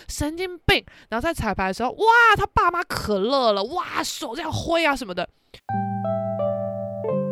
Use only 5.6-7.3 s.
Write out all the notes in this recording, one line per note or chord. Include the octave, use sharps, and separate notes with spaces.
A2 G3 G5
E5
D5
A4
D3 G3 C5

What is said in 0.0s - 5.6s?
神经病！然后在彩排的时候，哇，他爸妈可乐了，哇，手这样挥啊什么的，